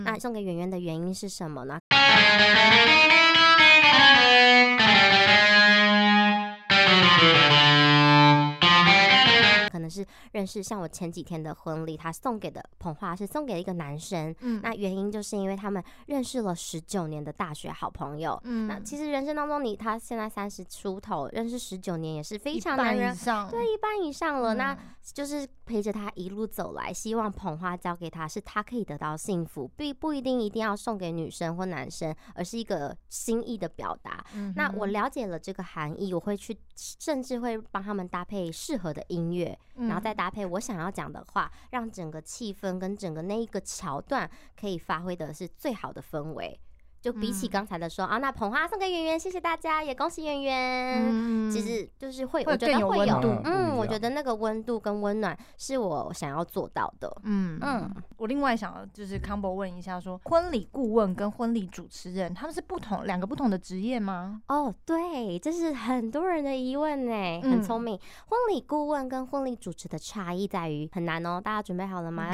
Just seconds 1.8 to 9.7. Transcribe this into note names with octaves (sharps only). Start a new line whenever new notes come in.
C#4
A3
G#3
G#3
A3
A#3
D#4
E4
E4
D#4
D4
C4
C#4
B3
A3
G#3
G3
G3
G#3
G3
F#3
F3
E3
D3
D3
F3
G3
C4
A#3
G#3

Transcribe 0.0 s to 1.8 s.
那送给圆圆的原因是什么呢？